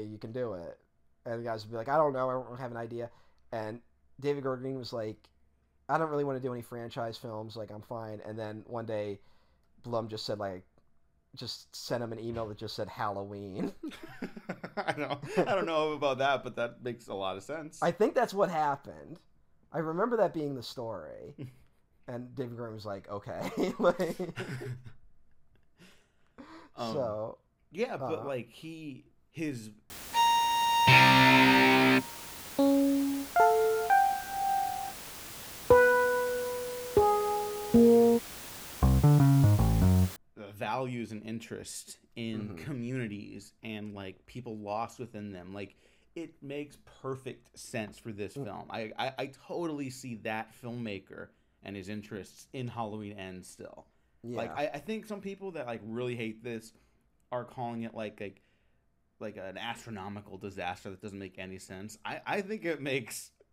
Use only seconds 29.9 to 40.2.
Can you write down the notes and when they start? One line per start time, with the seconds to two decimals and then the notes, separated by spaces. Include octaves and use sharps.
30.14 A#5
30.88 C3 G3
32.59 C#4
33.36 A4 F5
33.90 F#5 G5
35.70 B4
36.97 G#4
37.74 A#3
38.82 C2
39.03 D3
39.20 C#3
39.43 G#2
39.59 A1
39.82 F#2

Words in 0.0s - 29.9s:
you can do it." And the guys would be like, "I don't know, I don't have an idea." And David Gordon was like, "I don't really want to do any franchise films. Like, I'm fine." And then one day, Blum just said like, just sent him an email that just said Halloween. I don't I don't know about that, but that makes a lot of sense. I think that's what happened. I remember that being the story. And David Gordon was like, okay. Like, Um, so, Yeah, but Uh, like he his